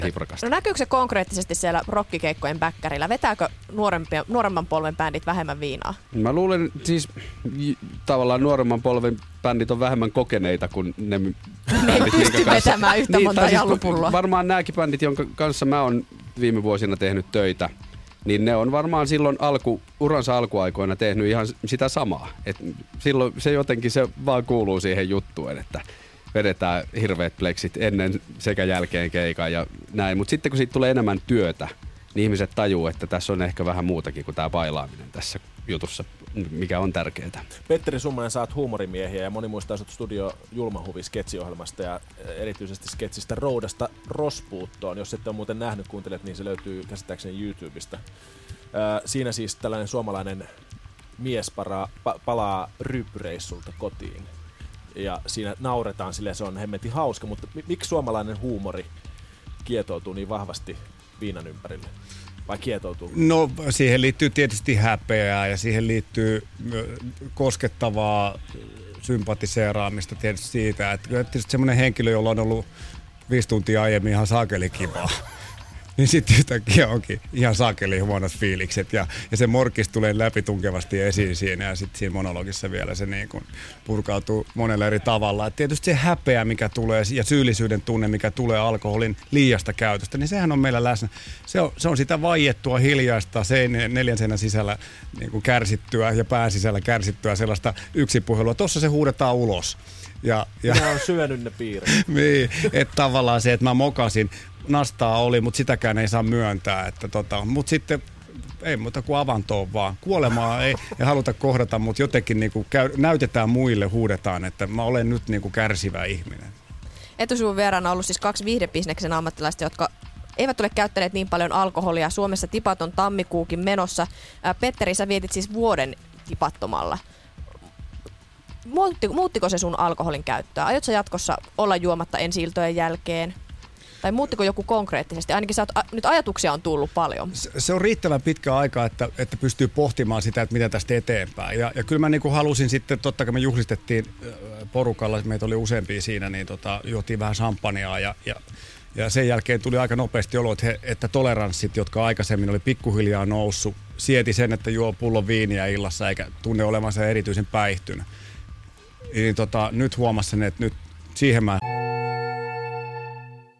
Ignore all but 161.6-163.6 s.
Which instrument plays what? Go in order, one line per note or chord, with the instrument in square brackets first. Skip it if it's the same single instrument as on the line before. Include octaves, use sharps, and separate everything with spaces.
[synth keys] B2 [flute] A#4 [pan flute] F#5 [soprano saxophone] A5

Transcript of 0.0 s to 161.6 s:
hiprakasta. No näkyykö se konkreettisesti siellä rokkikeikkojen bäkkärillä? Vetääkö nuorempia, nuoremman polven bändit vähemmän viinaa? Mä luulen, siis tavallaan nuoremman polven bändit on vähemmän kokeneita kuin ne Ne ei pysty vetämään yhtä niin, monta siis, Varmaan nämäkin bändit, jonka kanssa mä oon viime vuosina tehnyt töitä, niin ne on varmaan silloin alku, uransa alkuaikoina tehnyt ihan sitä samaa. Et silloin se jotenkin se vaan kuuluu siihen juttuun, että vedetään hirveät pleksit ennen sekä jälkeen keikan ja näin. Mutta sitten kun siitä tulee enemmän työtä, niin ihmiset tajuu, että tässä on ehkä vähän muutakin kuin tämä bailaaminen tässä jutussa, mikä on tärkeää. Petteri Summanen, saat huumorimiehiä ja moni muistaa sut Studio Julmahuvi sketsiohjelmasta ja erityisesti sketsistä Roudasta Rospuuttoon. Jos ette ole muuten nähnyt, kuuntelet, niin se löytyy käsittääkseni YouTubesta. Siinä siis tällainen suomalainen mies palaa ryppyreissulta kotiin. Ja siinä nauretaan sille, se on hemmetin hauska, mutta miksi suomalainen huumori kietoutuu niin vahvasti viinan ympärille? Vai kietoutuu? No siihen liittyy tietysti häpeää ja siihen liittyy koskettavaa sympatiseeraamista tietysti siitä, että tietysti semmoinen henkilö, jolla on ollut viisi tuntia aiemmin ihan saakeli kivaa niin sitten yhtäkkiä onkin ihan saakeli huonot fiilikset ja, ja se morkis tulee läpi tunkevasti esiin siinä ja sitten siinä monologissa vielä se niin kuin purkautuu monella eri tavalla. Et tietysti se häpeä, mikä tulee ja syyllisyyden tunne, mikä tulee alkoholin liiasta käytöstä, niin sehän on meillä läsnä. Se on, se on sitä vaiettua, hiljaista, sein, neljän seinän sisällä niin kuin kärsittyä ja pään sisällä kärsittyä sellaista yksipuhelua. Tuossa se huudetaan ulos. Ja, ja, Minä on syönyt ne piirret. niin, että tavallaan se, että mä mokasin, nastaa oli, mutta sitäkään ei saa myöntää. Että tota, mutta sitten ei muuta kuin avantoon vaan. Kuolemaa ei, ei haluta kohdata, mutta jotenkin niin kuin käy, näytetään muille, huudetaan, että mä olen nyt niin kuin kärsivä ihminen. Etusuvun verran on ollut siis kaksi viihdebisneksen ammattilaista, jotka eivät ole käyttäneet niin paljon alkoholia. Suomessa tipaton tammikuukin menossa. Petteri, sä vietit siis vuoden tipattomalla. Muuttiko, muuttiko se sun alkoholin käyttöä? Aiotko jatkossa olla juomatta ensi jälkeen? Tai muuttiko joku konkreettisesti? Ainakin sä oot, a, nyt ajatuksia on tullut paljon. Se, se on riittävän pitkä aika, että, että pystyy pohtimaan sitä, että miten tästä eteenpäin. Ja, ja kyllä mä niin kuin halusin sitten, totta kai me juhlistettiin porukalla, meitä oli useampia siinä, niin tota, juotiin vähän champagnea ja, ja ja sen jälkeen tuli aika nopeasti olo, että, he, että toleranssit, jotka aikaisemmin oli pikkuhiljaa noussut, sieti sen, että juo pullon viiniä illassa eikä tunne olevansa erityisen päihtynyt. Niin tota, nyt huomasin, että nyt siihen mä en